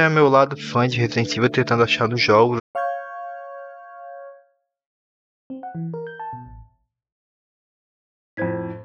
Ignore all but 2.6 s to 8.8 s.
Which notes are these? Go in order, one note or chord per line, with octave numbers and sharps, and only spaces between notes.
C#5 F5 C#6 F6 G6 G#6
C4
F#5
E3
A#4
G6
A5
B2
A1
F2 A2 C5 G#6 B6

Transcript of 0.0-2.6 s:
é meu lado fã de Resident Evil tentando achar nos jogos